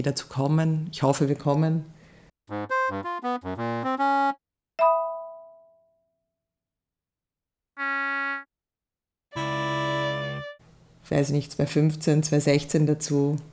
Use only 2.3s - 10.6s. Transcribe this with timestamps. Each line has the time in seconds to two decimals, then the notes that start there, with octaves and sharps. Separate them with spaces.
2.50 G#2
2.70 C5
2.90 G2
3.04 F4
3.23 B3
3.44 F#2
3.57 A#2
3.84 C4
3.99 C#4
4.79 E5 G5 B5 D#6
7.79 C#4
9.36 C#2 E4 D5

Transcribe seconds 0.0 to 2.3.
dazu kommen. Ich hoffe, wir kommen,